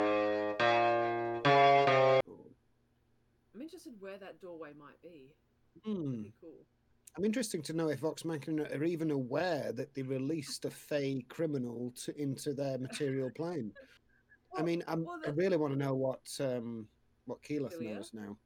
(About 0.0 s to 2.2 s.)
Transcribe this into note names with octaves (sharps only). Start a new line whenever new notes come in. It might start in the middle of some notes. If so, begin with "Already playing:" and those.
Already playing: G#2
A#2
C#3
C3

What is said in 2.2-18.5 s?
Or... I'm interested where that doorway might be. Hmm. That'd be cool. I'm interested to know if Vox Machina are even aware that they released a Fey criminal to, into their material plane. I Well- mean, I'm, well, I really want to know what um, what Keyleth Vilya? knows now.